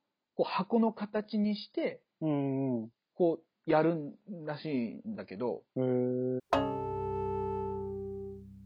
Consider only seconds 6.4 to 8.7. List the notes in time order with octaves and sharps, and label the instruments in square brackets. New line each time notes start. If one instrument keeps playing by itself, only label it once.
[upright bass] C2 G2 [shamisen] C#4 C#5 D#5 [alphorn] G4 [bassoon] A4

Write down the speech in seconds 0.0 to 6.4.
こう箱の形にして、うん。うん。こう、やるんらしいんだけど。